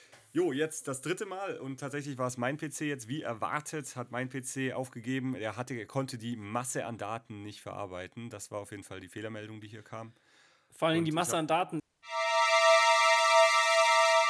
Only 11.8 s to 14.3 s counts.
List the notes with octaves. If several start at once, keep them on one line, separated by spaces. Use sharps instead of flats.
E5 A#5 D6 C7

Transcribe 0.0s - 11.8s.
Jo, jetzt das dritte Mal und tatsächlich war es mein PC jetzt wie erwartet, hat mein PC aufgegeben. Er, hatte, er konnte die Masse an Daten nicht verarbeiten. Das war auf jeden Fall die Fehlermeldung, die hier kam. Vor allem die Masse an Daten.